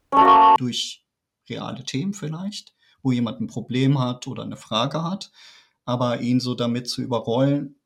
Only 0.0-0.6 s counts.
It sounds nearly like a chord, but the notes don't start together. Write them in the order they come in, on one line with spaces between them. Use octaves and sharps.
C#4 A3 F#4 A#3